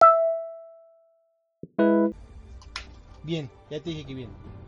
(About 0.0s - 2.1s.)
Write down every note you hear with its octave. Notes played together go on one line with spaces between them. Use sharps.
E5
G#3 E4 B4